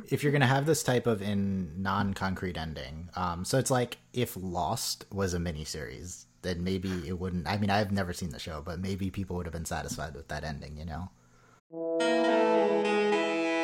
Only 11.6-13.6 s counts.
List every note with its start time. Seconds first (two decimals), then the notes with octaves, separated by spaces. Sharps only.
11.73 E3
12.00 A#3
12.23 A#3
12.28 A3
12.55 G#3
12.84 G#3
13.12 E3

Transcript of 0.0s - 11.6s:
if you're gonna have this type of in non-concrete ending, um, so it's like if Lost was a miniseries, then maybe it wouldn't. I mean, I've never seen the show, but maybe people would have been satisfied with that ending. You know,